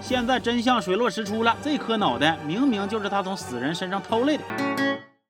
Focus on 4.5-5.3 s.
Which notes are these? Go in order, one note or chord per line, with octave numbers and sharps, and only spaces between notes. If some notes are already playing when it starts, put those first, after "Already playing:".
Already playing: A2 F#3 A3
C#4
C#4